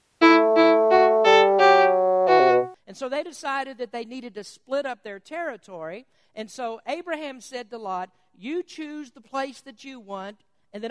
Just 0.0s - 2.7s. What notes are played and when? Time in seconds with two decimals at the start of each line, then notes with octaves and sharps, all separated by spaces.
0.21 A3 E4
0.56 E4
0.91 F#4
1.25 G3 A4
1.59 F#3 G4
2.28 E3 F#4
2.39 C3
2.51 B2